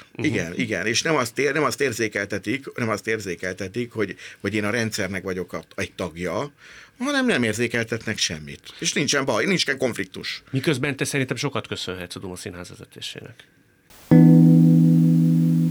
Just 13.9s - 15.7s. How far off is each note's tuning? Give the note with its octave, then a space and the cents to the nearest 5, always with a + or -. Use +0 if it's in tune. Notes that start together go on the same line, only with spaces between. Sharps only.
E3 +0 B3 +20 D4 +40